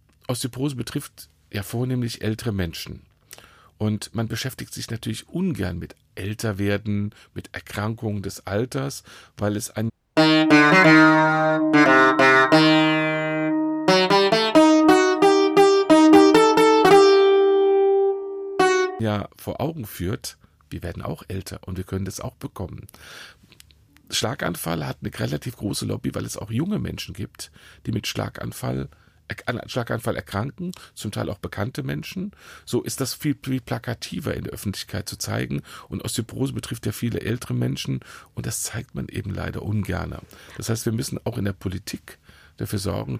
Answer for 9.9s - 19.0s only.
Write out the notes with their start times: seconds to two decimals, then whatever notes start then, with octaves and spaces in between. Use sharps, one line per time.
10.17 D#3
10.50 D3
10.72 F#3
10.84 D#3
11.73 D3
11.86 C3
12.19 C3
12.52 D#3
13.88 F#3
14.10 G3
14.32 A3
14.55 D#4
14.88 F#4
15.22 G4
15.57 G4
15.90 D#4
16.13 G4
16.34 A4
16.57 A4
16.85 F#4
16.91 G4
18.59 F#4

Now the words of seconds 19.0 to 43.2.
ja vor Augen führt, wir werden auch älter und wir können das auch bekommen. Schlaganfall hat eine relativ große Lobby, weil es auch junge Menschen gibt, die mit Schlaganfall an Schlaganfall erkranken, zum Teil auch bekannte Menschen. So ist das viel, viel plakativer in der Öffentlichkeit zu zeigen. Und Osteoporose betrifft ja viele ältere Menschen und das zeigt man eben leider ungerne. Das heißt, wir müssen auch in der Politik dafür sorgen,